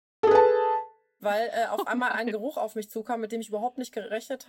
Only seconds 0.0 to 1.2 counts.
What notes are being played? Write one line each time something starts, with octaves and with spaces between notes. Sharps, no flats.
G#4 A4 B4 A5